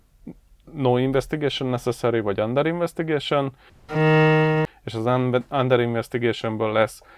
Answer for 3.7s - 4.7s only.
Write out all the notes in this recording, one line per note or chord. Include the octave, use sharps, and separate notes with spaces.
D#3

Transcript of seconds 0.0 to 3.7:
no investigation necessary, vagy under investigation,